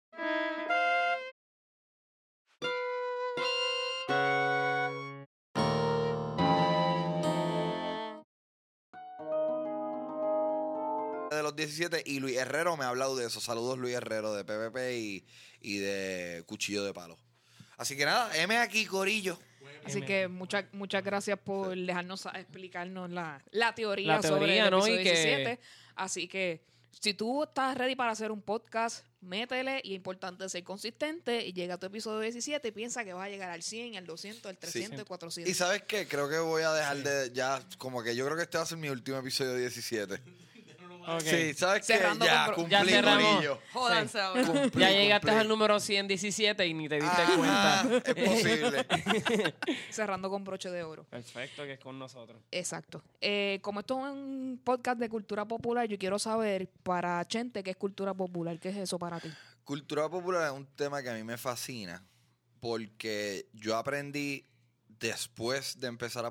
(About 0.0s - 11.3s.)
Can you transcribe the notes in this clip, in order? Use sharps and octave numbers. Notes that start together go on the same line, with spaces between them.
D#4 E4
C5 F5
B4 F5 D6
C5 F5 F6
C#3 B4 E5 F#5 C#6
D#2 A#2 A3 D#4 A#4 C#6
F2 E3 C#4 B5
A3 D#4
F#5
D#3
D#5
B3
G#4
C4
D#4
G#4
G5
A4
C5
F4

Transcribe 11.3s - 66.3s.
de los 17, y Luis Herrero me ha hablado de eso. Saludos Luis Herrero de PPP y, y de Cuchillo de Palo. Así que nada, M aquí, Corillo. Así que muchas muchas gracias por dejarnos a- explicarnos la, la teoría, La teoría, sobre el ¿no? episodio Y que- 17. Así que si tú estás ready para hacer un podcast, métele y es importante ser consistente y llega a tu episodio 17 y piensa que vas a llegar al 100, al 200, al 300, al 400. Y sabes qué, creo que voy a dejar de ya, como que yo creo que este va a ser mi último episodio 17. Sí, ¿sabes qué? Cerrando Ya, con- cumplí, Ya cerramos. Corillo. Jódanse ahora. Cumplí, Ya llegaste cumplí. al número 117 y ni te diste Ajá, cuenta. Es posible. Cerrando con broche de oro. Perfecto, que es con nosotros. Exacto. Eh, como esto es un podcast de cultura popular, yo quiero saber para Chente qué es cultura popular. ¿Qué es eso para ti? Cultura popular es un tema que a mí me fascina porque yo aprendí después de empezar a